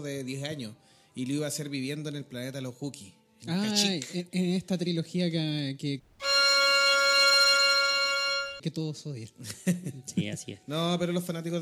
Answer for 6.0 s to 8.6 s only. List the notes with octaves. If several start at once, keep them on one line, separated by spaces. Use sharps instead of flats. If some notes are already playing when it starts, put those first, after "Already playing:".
C#5 F6